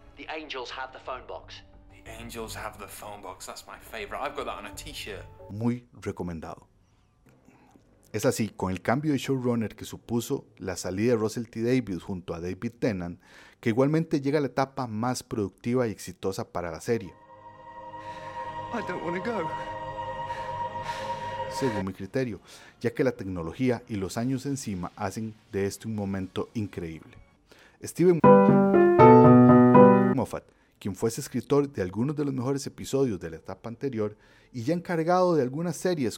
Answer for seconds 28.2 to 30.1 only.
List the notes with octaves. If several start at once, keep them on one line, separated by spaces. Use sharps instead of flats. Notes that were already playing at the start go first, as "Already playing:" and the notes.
G3 B4
G3
F4
B2 A4
B2
B2
G3 B4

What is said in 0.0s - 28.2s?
The angels have the phone box. The angels have the phone box. That's my favorite. I've got that on a t-shirt. Muy recomendado. Es así, con el cambio de showrunner que supuso la salida de Russell T. Davies junto a David Tennant, que igualmente llega a la etapa más productiva y exitosa para la serie. I don't want to go. Según mi criterio, ya que la tecnología y los años encima hacen de este un momento increíble. Steven